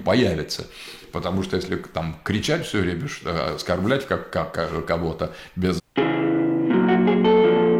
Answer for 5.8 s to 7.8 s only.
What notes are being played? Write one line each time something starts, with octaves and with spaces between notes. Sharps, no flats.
C#3 E3 G#4
A#2 F#3
F#4
G#4
A4
A#2 F3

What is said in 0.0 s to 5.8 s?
появятся. Потому что если там кричать все время, что, оскорблять как, как кого-то без,